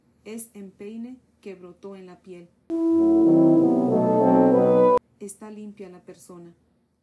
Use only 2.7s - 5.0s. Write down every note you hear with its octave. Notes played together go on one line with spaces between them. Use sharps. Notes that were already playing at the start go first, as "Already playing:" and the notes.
Already playing: E4
F#2 F#3 A3
D#3 F#3 C4 D#4
C3 F#3 B3
B2 F#3 A3 D#4 A4
B2 F#3 C4 D#4
B2 F#3 B3 D#4 B4